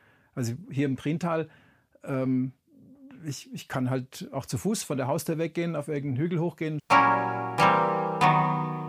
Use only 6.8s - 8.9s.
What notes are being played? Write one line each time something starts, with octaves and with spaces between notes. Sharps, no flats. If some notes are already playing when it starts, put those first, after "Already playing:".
A#2 F#3 G3 C#4 E4 A#4
E3 G3 A#3 C4
D#3 F#3 B3